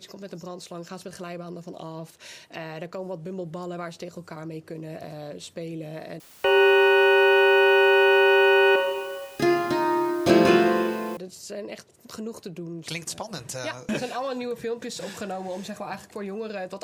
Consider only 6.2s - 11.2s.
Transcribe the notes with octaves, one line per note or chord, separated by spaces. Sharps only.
G4 C#5 A#5 D#6 F#6
F4 G#4
D#4
F3 G3 A3 E4
F4 F#4 B4 C5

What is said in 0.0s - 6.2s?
Je komt met een brandslang, gaan ze met glijbanen van af. Eh, er komen wat bumbelballen waar ze tegen elkaar mee kunnen eh, spelen.